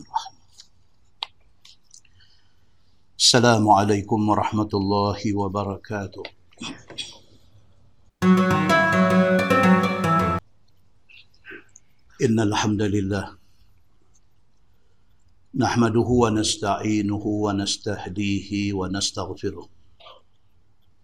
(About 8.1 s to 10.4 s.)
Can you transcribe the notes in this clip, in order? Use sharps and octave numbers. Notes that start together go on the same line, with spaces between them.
F#3
F#3
D#3
E4
F#3
F#3
D5
C4
F#3
D5
E3
F2